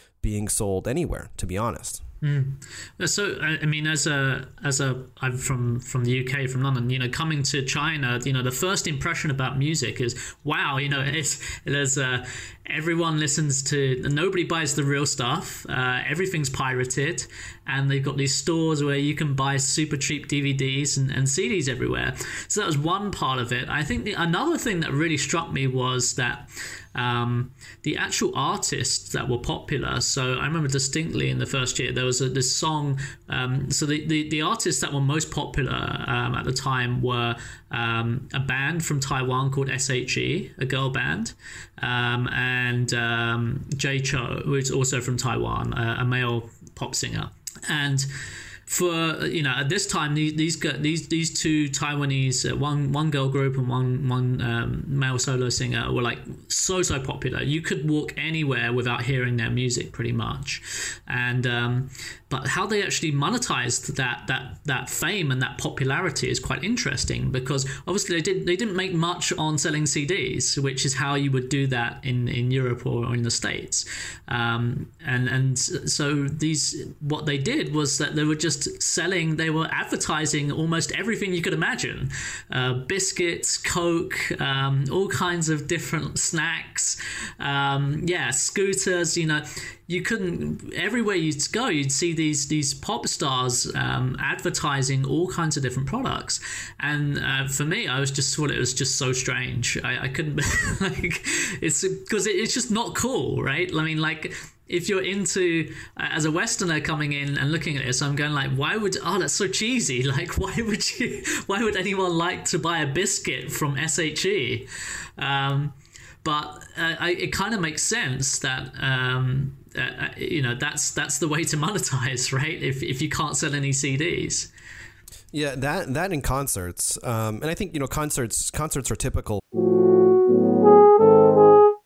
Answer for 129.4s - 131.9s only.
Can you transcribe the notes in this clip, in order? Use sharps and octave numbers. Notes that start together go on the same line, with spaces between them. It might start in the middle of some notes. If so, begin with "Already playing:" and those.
A2 F3 A3 F#4
A2 F#3 B3
G#4
G#2 D#3 G#3 C4 A4
G#4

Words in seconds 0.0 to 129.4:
being sold anywhere. To be honest. Mm. So I mean, as a as a I'm from from the UK, from London. You know, coming to China, you know, the first impression about music is wow. You know, it's there's uh, everyone listens to nobody buys the real stuff. Uh, everything's pirated, and they've got these stores where you can buy super cheap DVDs and, and CDs everywhere. So that was one part of it. I think the, another thing that really struck me was that um, the actual artists that were popular. So I remember distinctly in the first year there was a, this song. Um, so the, the, the artists that were most popular um, at the time were um, a band from Taiwan called SHE, a girl band, um, and um, Jay Chou, who is also from Taiwan, a, a male pop singer, and for you know at this time these these these these two Taiwanese uh, one one girl group and one one um, male solo singer were like so so popular. You could walk anywhere without hearing their music pretty much, and um, but how they actually monetized that that that fame and that popularity is quite interesting because obviously they did they didn't make much on selling CDs, which is how you would do that in in Europe or in the states, um, and and so these what they did was that they were just selling, they were advertising almost everything you could imagine uh, biscuits, Coke, um, all kinds of different snacks. Um, yeah, scooters, you know, you couldn't, everywhere you'd go, you'd see these, these these pop stars um, advertising all kinds of different products. And uh, for me, I was just thought it was just so strange. I, I couldn't, like, it's because it, it's just not cool, right? I mean, like, if you're into uh, as a westerner coming in and looking at this i'm going like why would oh that's so cheesy like why would you why would anyone like to buy a biscuit from she um, but uh, I, it kind of makes sense that um, uh, uh, you know that's that's the way to monetize right if, if you can't sell any cds yeah, that that in concerts, um, and I think you know concerts concerts are typical